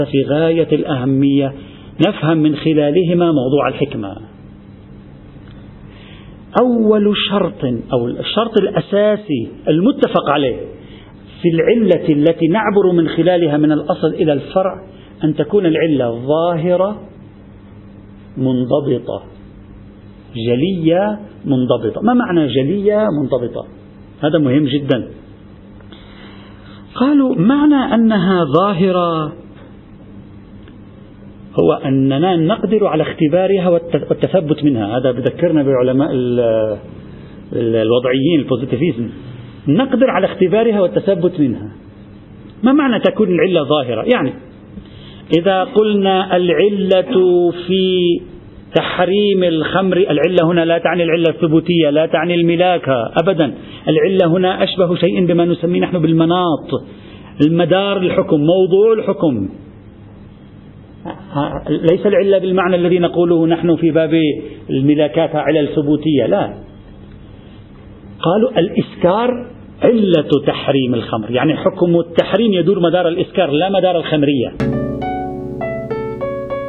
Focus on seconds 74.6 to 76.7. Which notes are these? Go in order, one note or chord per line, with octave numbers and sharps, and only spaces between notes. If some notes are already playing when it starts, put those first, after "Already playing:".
Already playing: C#2 B2 A3 C#4
D5
F#5
E5
A4
C#5
C#5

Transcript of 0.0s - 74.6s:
في غاية الأهمية نفهم من خلالهما موضوع الحكمة. أول شرط أو الشرط الأساسي المتفق عليه في العلة التي نعبر من خلالها من الأصل إلى الفرع أن تكون العلة ظاهرة منضبطة جلية منضبطة. ما معنى جلية منضبطة؟ هذا مهم جدا. قالوا معنى أنها ظاهرة هو أننا نقدر على اختبارها والتثبت منها. هذا بذكرنا بعلماء الوضعيين البوزيتيفيزم نقدر على اختبارها والتثبت منها. ما معنى تكون العلة ظاهرة؟ يعني إذا قلنا العلة في تحريم الخمر العلة هنا لا تعني العلة الثبوتية لا تعني الملاكة أبدا. العلة هنا أشبه شيء بما نسميه نحن بالمناط المدار الحكم موضوع الحكم. ليس العلة بالمعنى الذي نقوله نحن في باب الملاكات علل ثبوتية لا. قالوا الإسكار علة تحريم الخمر يعني حكم التحريم يدور مدار الإسكار لا مدار الخمرية.